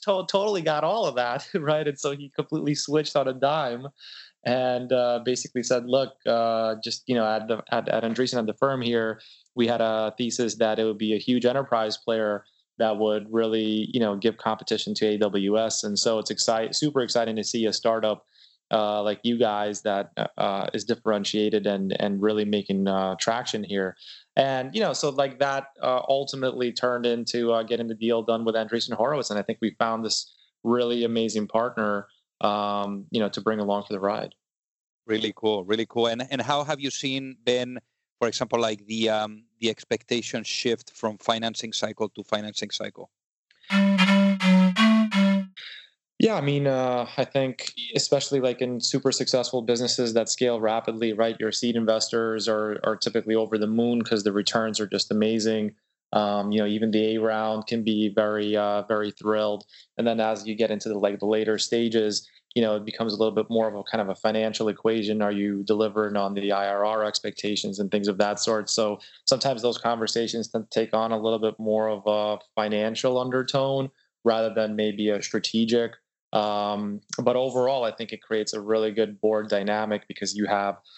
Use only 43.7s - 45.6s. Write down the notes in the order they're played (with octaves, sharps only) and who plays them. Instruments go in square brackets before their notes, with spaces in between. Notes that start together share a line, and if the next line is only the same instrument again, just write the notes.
[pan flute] G3
F#3
G3
F#3
A3
G3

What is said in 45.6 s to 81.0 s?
Yeah, I mean, uh, I think especially like in super successful businesses that scale rapidly, right? Your seed investors are are typically over the moon because the returns are just amazing. Um, you know, even the A round can be very uh, very thrilled, and then as you get into the like the later stages, you know, it becomes a little bit more of a kind of a financial equation. Are you delivering on the IRR expectations and things of that sort? So sometimes those conversations tend to take on a little bit more of a financial undertone rather than maybe a strategic. Um, but overall, I think it creates a really good board dynamic because you have